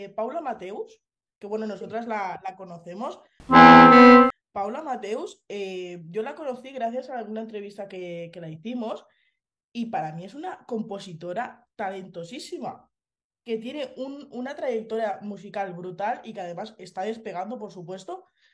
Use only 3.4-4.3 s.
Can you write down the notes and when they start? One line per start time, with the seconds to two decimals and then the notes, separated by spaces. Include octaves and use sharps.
3.52 E2 C4
3.91 B3